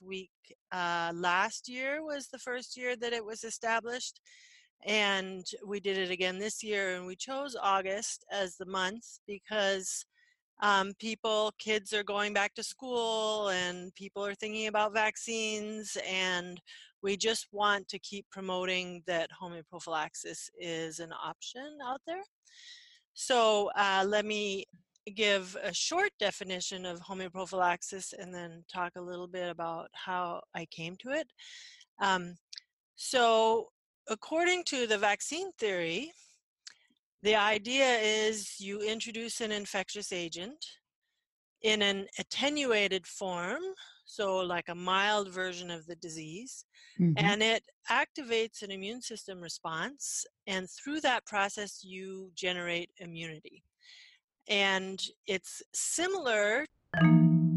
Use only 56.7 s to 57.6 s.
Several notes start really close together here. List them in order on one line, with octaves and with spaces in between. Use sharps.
F3 E3 D#4 A#3